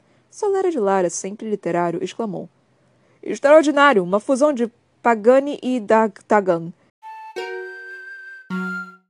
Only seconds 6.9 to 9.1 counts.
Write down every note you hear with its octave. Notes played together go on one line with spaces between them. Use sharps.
A5
F#4 A#4 G6
F#3 F6